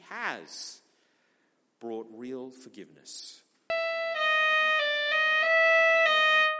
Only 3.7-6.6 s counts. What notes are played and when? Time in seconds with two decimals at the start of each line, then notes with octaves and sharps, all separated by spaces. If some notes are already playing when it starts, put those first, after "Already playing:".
Already playing: E5
4.16 D#5
4.79 D5
5.12 D#5
5.43 E5
6.06 D#5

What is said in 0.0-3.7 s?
has brought real forgiveness